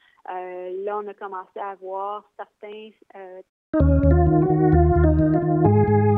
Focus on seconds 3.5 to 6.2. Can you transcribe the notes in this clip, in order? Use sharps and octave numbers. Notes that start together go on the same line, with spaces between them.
D#4
D#2 C#4
D#2
F4
D#3
F#4
D#3
D#2 F4
D#2
D#4
D#3
F4
D#3
G#2 G#4
G#2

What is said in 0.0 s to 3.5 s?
Euh, là, on a commencé à avoir certains euh,